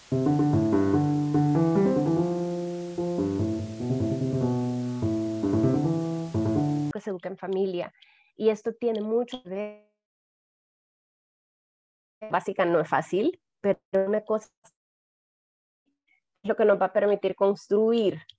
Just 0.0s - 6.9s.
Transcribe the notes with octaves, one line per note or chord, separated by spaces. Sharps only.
C3
D3
D3
A2
G2
D3
D3
E3
G3
C4
D3
E3
F3
F3
G2
A2
A2
B2
C3
A2
C3
C3
C3
B2
A2
G2
A2
C3
D3
E3
A2
A2
D3